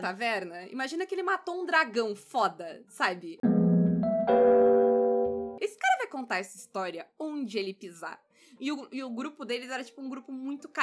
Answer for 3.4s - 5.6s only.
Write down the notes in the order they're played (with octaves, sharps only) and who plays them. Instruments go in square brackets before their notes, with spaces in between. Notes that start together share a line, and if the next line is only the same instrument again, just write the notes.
[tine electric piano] F3 G3 G#3 A#3 B3
E5
A#3 G4 B4 C#5 F5 G5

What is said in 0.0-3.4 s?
Na taverna. Imagina que ele matou um dragão foda, sabe?